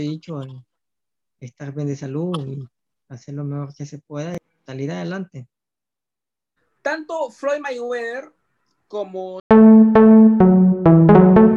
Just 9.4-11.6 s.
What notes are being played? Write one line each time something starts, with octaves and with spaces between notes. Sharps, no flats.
A3
A3
F#3
E3
G#3
F#3
A3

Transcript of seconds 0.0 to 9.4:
dicho, es estar bien de salud y hacer lo mejor que se pueda y salir adelante. Tanto Floyd Mayweather como